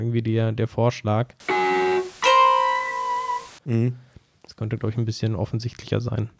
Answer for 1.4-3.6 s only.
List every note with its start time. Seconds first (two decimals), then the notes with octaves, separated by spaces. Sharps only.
1.50 F#4 G#5
2.24 A#4 C5 A#5 B5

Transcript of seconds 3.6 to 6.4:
Mhm. Das könnte, glaube ich, ein bisschen offensichtlicher sein.